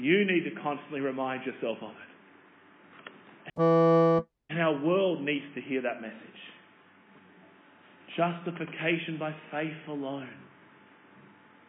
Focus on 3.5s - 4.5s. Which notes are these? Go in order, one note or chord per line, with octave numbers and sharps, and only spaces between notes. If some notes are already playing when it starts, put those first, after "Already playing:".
E3